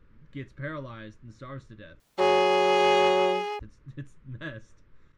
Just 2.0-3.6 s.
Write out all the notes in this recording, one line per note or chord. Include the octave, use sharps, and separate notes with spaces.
F#3 G#4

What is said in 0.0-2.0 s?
gets paralyzed and starves to death.